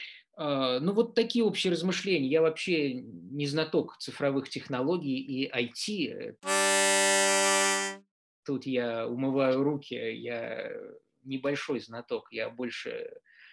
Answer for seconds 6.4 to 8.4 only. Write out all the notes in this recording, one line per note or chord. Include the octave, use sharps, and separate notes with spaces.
G3 D4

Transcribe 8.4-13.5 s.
Тут я умываю руки, я небольшой знаток. Я больше